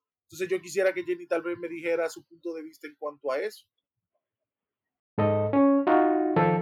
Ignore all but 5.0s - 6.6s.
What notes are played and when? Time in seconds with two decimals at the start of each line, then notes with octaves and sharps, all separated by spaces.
5.18 G#2 A4 D#5
5.53 C#4
5.87 D#4 F4 F#4
6.36 D#3 F3 A4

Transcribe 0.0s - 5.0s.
Entonces yo quisiera que Jenny tal vez me dijera su punto de vista en cuanto a eso.